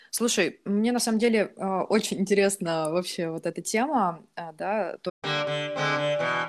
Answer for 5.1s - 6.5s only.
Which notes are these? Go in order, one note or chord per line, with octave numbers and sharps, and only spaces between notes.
D3 G3 A#3
D3
D3 G#3 C4
D3
B2 E3